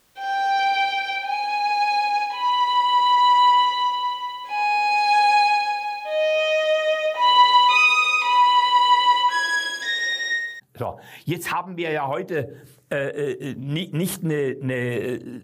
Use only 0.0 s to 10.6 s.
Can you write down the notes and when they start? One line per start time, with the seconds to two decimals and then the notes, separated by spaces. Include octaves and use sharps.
0.19 G5
1.27 G#5
2.35 B5
4.49 G#5
6.09 D#5
7.17 B5
7.70 D#6
8.24 B5
9.31 G#6
9.85 A#6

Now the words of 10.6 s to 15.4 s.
So, jetzt haben wir ja heute äh, äh nicht eine, eine,